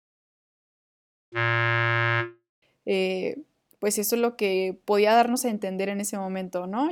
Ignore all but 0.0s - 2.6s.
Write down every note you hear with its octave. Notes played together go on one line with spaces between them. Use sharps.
A#2